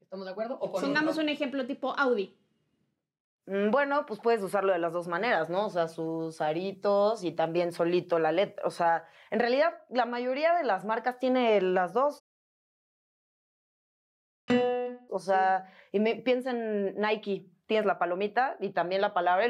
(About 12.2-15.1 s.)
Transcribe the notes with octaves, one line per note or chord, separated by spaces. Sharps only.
B3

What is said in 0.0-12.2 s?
¿Estamos de acuerdo? O con Pongamos un ejemplo tipo Audi. Mm, Bueno, pues puedes usarlo de las dos maneras, ¿no? O sea, sus aritos y también solito la letra. O sea, en realidad la mayoría de las marcas tiene las dos.